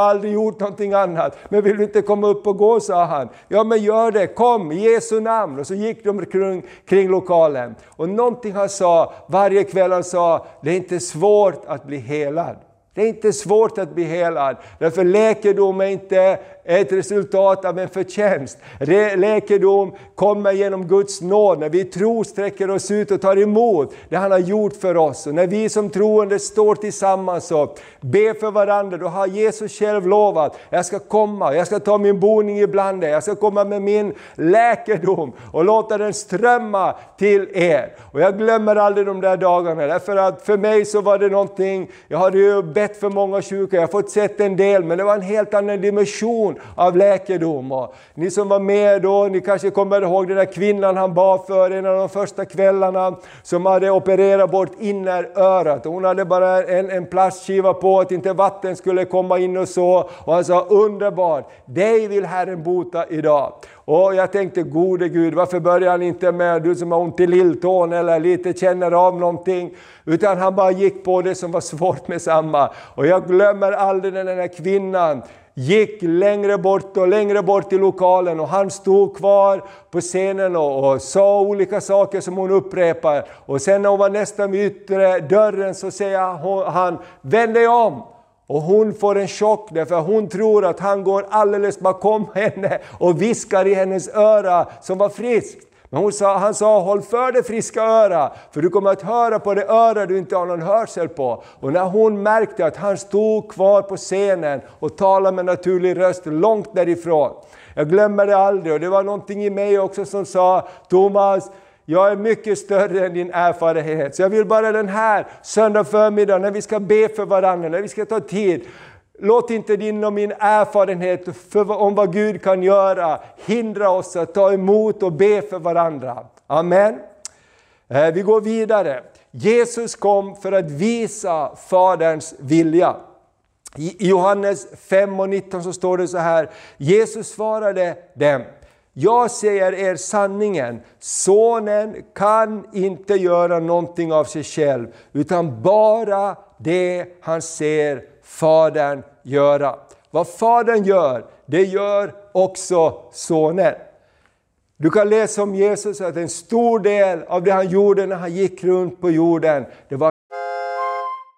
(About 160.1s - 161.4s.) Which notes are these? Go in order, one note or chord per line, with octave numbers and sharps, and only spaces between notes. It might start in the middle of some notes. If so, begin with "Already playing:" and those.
G#4 C5 F5
C6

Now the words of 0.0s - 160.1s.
har aldrig gjort någonting annat. Men vill du inte komma upp och gå? Sa han. Ja men gör det, kom i Jesu namn. Och så gick de kring, kring lokalen. Och någonting han sa varje kväll, han sa, det är inte svårt att bli helad. Det är inte svårt att bli helad, därför läkedom är inte ett resultat av en förtjänst. Läkedom kommer genom Guds nåd, när vi tror sträcker oss ut och tar emot det han har gjort för oss. Och när vi som troende står tillsammans och ber för varandra, då har Jesus själv lovat, jag ska komma, jag ska ta min boning ibland er, jag ska komma med min läkedom och låta den strömma till er. Och jag glömmer aldrig de där dagarna, därför att för mig så var det någonting, jag hade ju bett för många sjuka, jag har fått sett en del, men det var en helt annan dimension av läkedom. Och ni som var med då, ni kanske kommer ihåg den där kvinnan han bad för en av de första kvällarna, som hade opererat bort innerörat. Hon hade bara en, en plastskiva på att inte vatten skulle komma in och så. Och han sa underbart, dig vill Herren bota idag. Och jag tänkte, gode Gud, varför börjar han inte med du som har ont i lilltån eller lite känner av någonting? Utan han bara gick på det som var svårt med samma. Och jag glömmer aldrig när den här kvinnan gick längre bort och längre bort i lokalen och han stod kvar på scenen och, och sa olika saker som hon upprepade. Och sen när hon var nästan vid yttre dörren så säger han, vänd dig om! Och hon får en chock därför hon tror att han går alldeles bakom henne och viskar i hennes öra som var friskt. Men hon sa, han sa, håll för det friska öra, för du kommer att höra på det öra du inte har någon hörsel på. Och när hon märkte att han stod kvar på scenen och talade med naturlig röst långt därifrån. Jag glömmer det aldrig och det var någonting i mig också som sa, Thomas, jag är mycket större än din erfarenhet. Så jag vill bara den här söndag förmiddag när vi ska be för varandra, när vi ska ta tid, Låt inte din och min erfarenhet för, om vad Gud kan göra hindra oss att ta emot och be för varandra. Amen. Eh, vi går vidare. Jesus kom för att visa Faderns vilja. I Johannes 5 och 19 så står det så här. Jesus svarade dem. Jag säger er sanningen, sonen kan inte göra någonting av sig själv, utan bara det han ser Fadern göra. Vad Fadern gör, det gör också Sonen. Du kan läsa om Jesus att en stor del av det han gjorde när han gick runt på jorden, det var